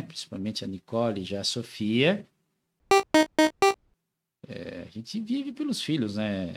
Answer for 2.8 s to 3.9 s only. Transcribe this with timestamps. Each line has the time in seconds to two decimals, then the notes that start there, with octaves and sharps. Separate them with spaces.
2.91 G4
3.14 D#4
3.39 D#4
3.62 G4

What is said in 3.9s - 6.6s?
É, a gente vive pelos filhos, né?